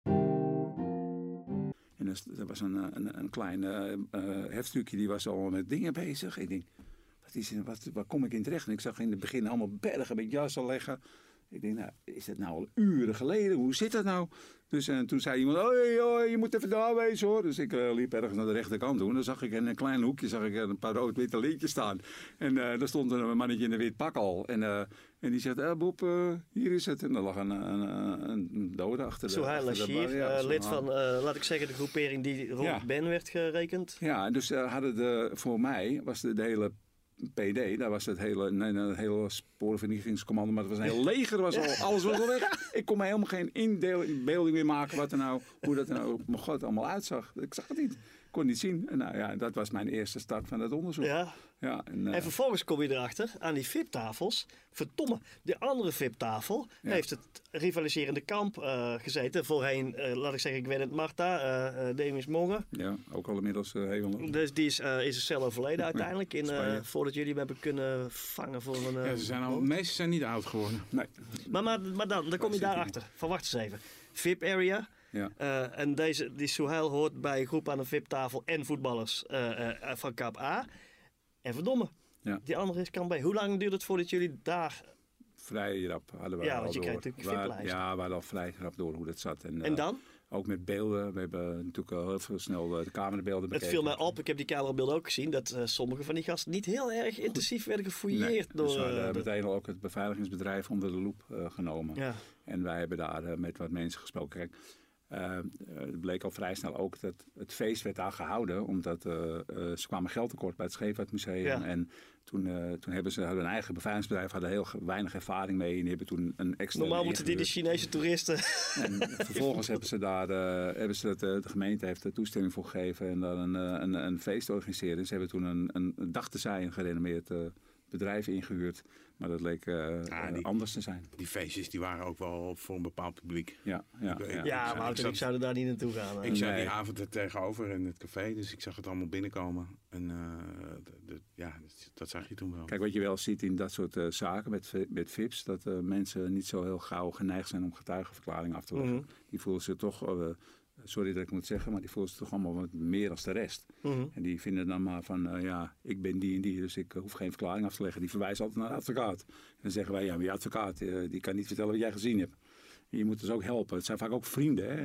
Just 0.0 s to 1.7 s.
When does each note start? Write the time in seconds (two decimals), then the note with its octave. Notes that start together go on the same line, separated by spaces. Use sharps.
0.06 C3 D#3 G3 C4 G4
0.76 F3 C4 F4 A#4
1.47 D3 G3 C4